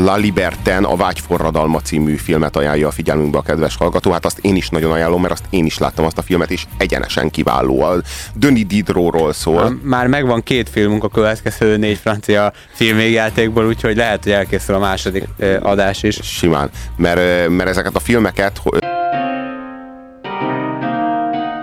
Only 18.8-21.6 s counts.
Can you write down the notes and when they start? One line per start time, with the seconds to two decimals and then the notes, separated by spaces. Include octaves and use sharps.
18.82 F4 C5 C6
19.12 C4 A4 C#5 D#5
20.24 G3 A#4 D#5 F#5
20.40 C3 D#3
20.81 A#3 D#4 C5
21.33 D#4 F#5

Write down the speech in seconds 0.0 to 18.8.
La Liberten, a Vágyforradalma című filmet ajánlja a figyelmünkbe a kedves hallgató. Hát azt én is nagyon ajánlom, mert azt én is láttam azt a filmet, és egyenesen kiváló. A Denis Diderotról szól. Már megvan két filmünk a következő négy francia filmvégjátékból, úgyhogy lehet, hogy elkészül a második adás is. Simán, mert, mert ezeket a filmeket,